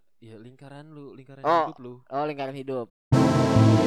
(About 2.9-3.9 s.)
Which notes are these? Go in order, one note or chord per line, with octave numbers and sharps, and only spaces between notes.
F#2 C3 D#3 A3 C4 E4
A2